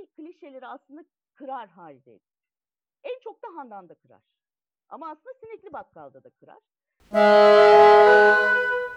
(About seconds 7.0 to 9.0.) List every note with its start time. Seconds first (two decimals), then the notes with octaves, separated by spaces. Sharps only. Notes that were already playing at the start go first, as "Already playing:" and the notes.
7.14 G#3 E5
8.05 B4